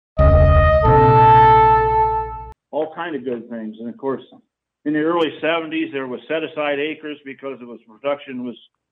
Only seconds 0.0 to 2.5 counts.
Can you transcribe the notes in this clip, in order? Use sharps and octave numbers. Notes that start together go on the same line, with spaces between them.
E1 C#2 D#5
A#1 C3 A4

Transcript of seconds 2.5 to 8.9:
all kind of good things. And of course, in the early 70s, there was set aside acres because it was production was,